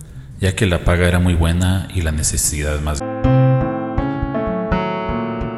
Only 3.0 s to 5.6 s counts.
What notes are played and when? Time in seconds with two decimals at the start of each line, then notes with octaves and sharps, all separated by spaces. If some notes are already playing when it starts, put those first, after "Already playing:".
Already playing: A2 C4
3.24 C3 C4
3.61 A2 D#3
3.98 C#3 C#4
4.22 C#3
4.34 A3
4.47 F#3
4.71 D#3 F#3
5.09 A#2 D#3
5.41 D#3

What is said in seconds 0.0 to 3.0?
ya que la paga era muy buena y la necesidad más